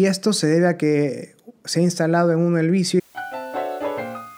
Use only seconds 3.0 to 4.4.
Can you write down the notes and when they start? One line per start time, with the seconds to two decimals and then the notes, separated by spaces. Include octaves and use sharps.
3.15 F#5 G5 F#6
3.31 C4 E5 A5
3.53 D4 F#4 A4 C5 C#5 E5
3.80 D4 G#4 A4 B4 C#5
3.97 A#2 C5 G5 C7
4.15 D#6